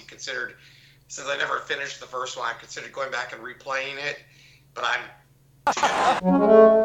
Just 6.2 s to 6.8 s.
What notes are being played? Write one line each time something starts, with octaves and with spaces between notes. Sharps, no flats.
F#3
C#4
G#3
A3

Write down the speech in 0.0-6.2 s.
considered since I never finished the first one, I considered going back and replaying it, but I'm